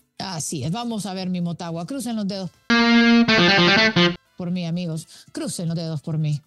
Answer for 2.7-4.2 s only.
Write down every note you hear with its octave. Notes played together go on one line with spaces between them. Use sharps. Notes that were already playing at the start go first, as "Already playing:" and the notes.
Already playing: A#3
A3
F3
G3
F3
G3
A3
F3